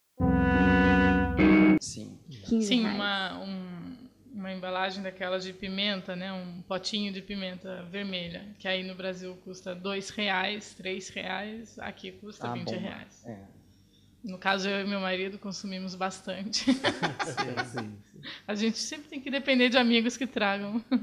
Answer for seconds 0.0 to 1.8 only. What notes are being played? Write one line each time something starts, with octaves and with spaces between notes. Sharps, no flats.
C2 F2 B3
F#2
D#3 F#3 G3 C#4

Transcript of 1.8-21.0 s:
Sim. 15 Sim, reais. uma, um, uma embalagem daquelas de pimenta, né? Um potinho de pimenta vermelha, que aí no Brasil custa 2 reais, 3 reais, aqui custa Ah, 20 bom. reais. É. No caso, eu e meu marido consumimos bastante. Sim, sim. A gente sempre tem que depender de amigos que tragam